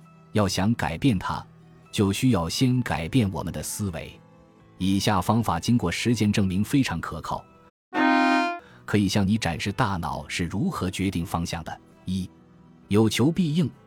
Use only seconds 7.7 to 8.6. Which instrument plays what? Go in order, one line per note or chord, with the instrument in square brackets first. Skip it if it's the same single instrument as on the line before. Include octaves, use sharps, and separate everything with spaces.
[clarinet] C4 [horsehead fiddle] D#4 [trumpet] F4